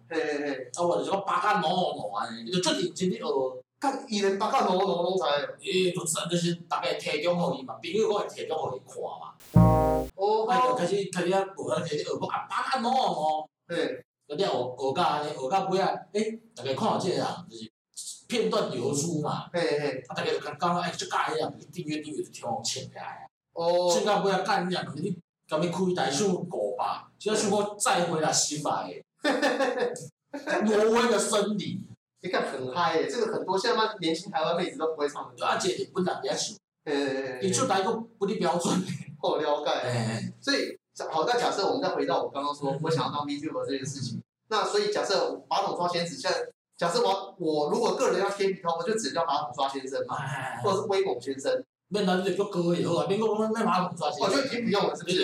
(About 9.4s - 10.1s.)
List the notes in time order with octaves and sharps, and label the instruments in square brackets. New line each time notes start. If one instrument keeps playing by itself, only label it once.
[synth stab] A#1 [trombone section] C3 D#3